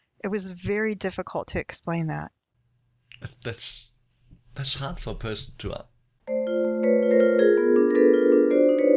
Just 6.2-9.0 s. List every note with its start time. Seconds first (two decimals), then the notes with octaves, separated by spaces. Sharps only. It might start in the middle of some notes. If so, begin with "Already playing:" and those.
6.27 A3 C5 D5
6.47 F4
6.65 A3
6.83 A3 B4 C#5
7.03 F4
7.11 A#4 C5
7.20 F4
7.39 F4 G#4 A#4
7.57 B3
7.76 D4
7.91 A#4
7.95 D4 A4 B4
8.14 F4
8.32 D4
8.51 F#4 C5 D5
8.69 D#4
8.78 B4 C#5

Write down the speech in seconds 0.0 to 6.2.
It was very difficult to explain that. that's that's hard for a person to uh,